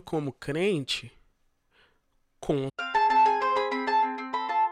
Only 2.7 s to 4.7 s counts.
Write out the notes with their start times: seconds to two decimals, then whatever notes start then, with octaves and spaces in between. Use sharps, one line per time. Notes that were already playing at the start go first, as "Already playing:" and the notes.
2.79 C4 F5
2.94 G#4 A5
3.10 C4 A5
3.25 G#4 G#5
3.40 C4 C5
3.55 G#4 B5
3.71 C4 B5
3.87 G#4 A5
4.02 C4
4.18 C4
4.33 A4 B5
4.49 F4 A5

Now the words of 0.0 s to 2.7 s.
como crente, com